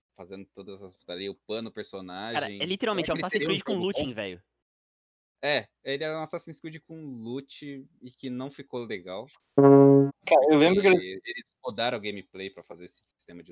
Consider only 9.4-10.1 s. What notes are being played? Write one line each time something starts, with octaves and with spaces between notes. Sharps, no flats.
C#3